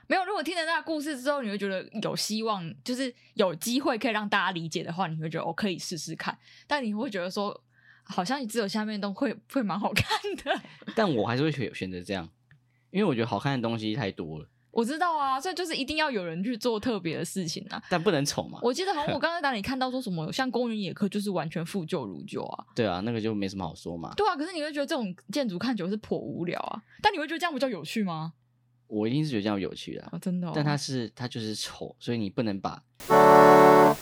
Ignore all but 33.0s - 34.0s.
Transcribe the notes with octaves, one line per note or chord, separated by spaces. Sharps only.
D3 F#3 A3 D4 F#4 A4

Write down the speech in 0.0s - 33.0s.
没有，如果听了那个故事之后，你会觉得有希望，就是有机会可以让大家理解的话，你会觉得我可以试试看。但你会觉得说，好像你只有下面都会 会蛮好看的。但我还是会选选择这样，因为我觉得好看的东西太多了。我知道啊，所以就是一定要有人去做特别的事情啊，但不能丑嘛。我记得好像我刚才哪里看到说什么， 像公园野客就是完全复旧如旧啊。对啊，那个就没什么好说嘛。对啊，可是你会觉得这种建筑看久是颇无聊啊，但你会觉得这样比较有趣吗？我一定是觉得这样有趣的，啊哦，真的，哦。但它是它就是丑，所以你不能把